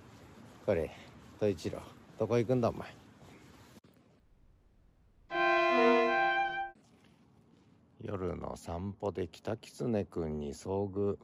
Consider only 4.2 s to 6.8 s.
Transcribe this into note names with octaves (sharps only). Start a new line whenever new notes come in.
F4 E5 G5
B3 A#4
G5